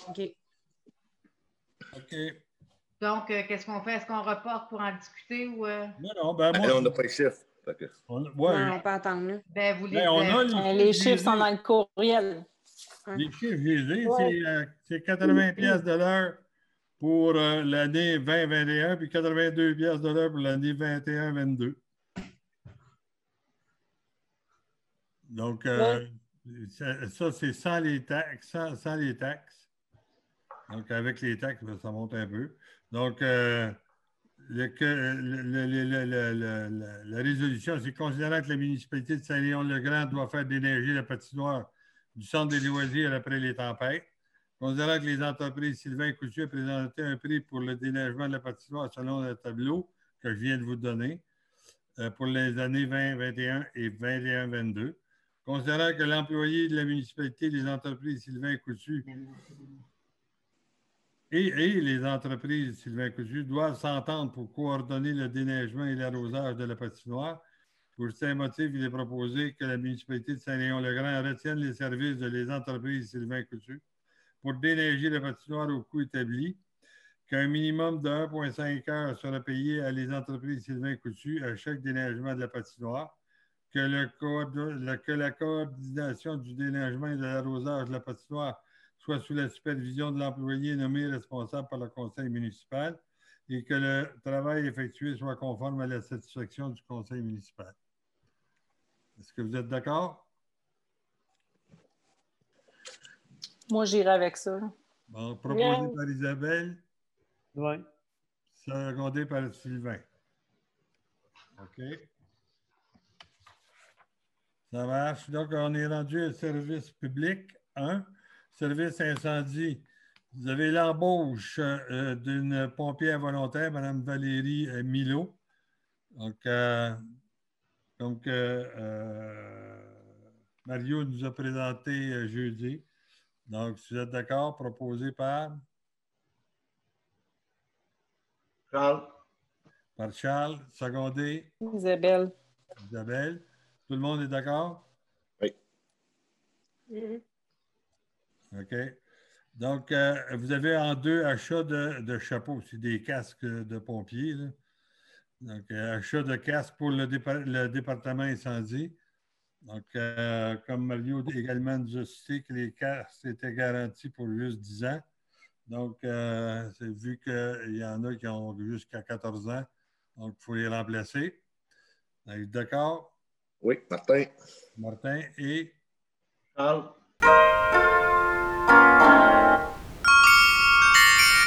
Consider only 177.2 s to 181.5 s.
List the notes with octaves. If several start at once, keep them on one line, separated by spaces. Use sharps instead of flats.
A#4 C5 D#5
F4 A4
A#3 B3 C#4 F4
D#3 A3 C4 C#4
C#6 F6
D6 F6 C#7
G6
A6 A#6 C7 F#7
C#7 D7 F#7